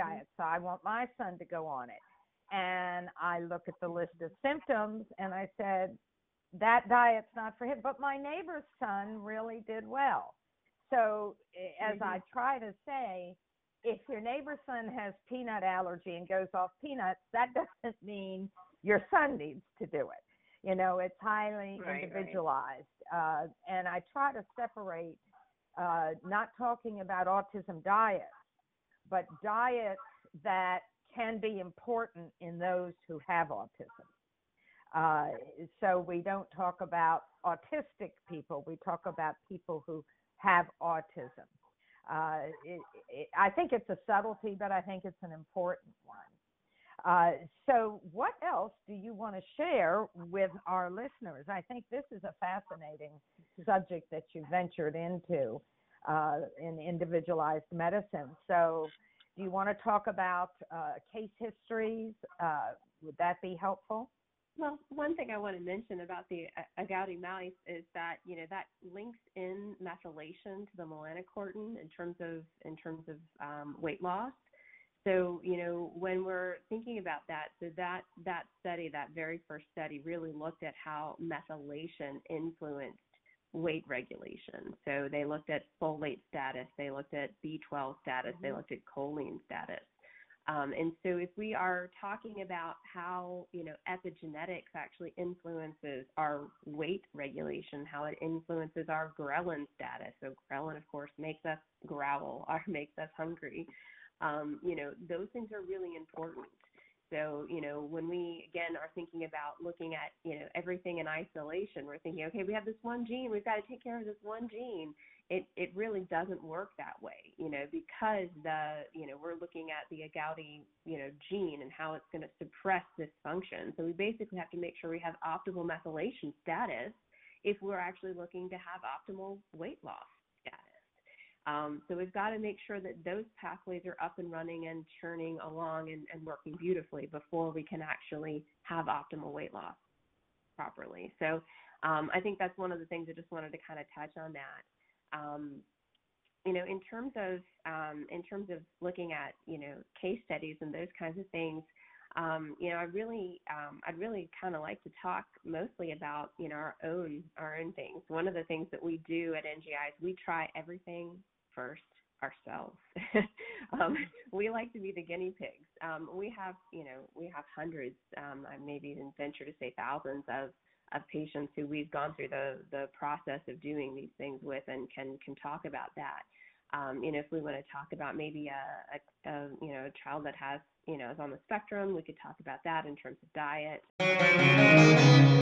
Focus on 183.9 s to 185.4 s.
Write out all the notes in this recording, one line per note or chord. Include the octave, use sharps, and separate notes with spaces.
F#3
F3
C#3 F#3
G#3
D#3
A#3
C#3 B3